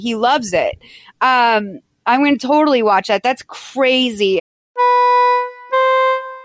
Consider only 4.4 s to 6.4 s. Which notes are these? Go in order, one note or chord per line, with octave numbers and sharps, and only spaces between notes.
B4
C5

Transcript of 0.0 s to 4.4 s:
He loves it. Um, I'm going to totally watch that. That's crazy.